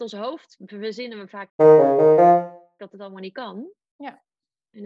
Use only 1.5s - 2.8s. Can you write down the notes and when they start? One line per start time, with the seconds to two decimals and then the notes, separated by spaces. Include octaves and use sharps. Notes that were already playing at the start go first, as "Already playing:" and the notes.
1.59 D#3
1.78 C#3
1.98 D#3
2.18 F3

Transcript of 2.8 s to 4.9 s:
dat het allemaal niet kan. Ja. En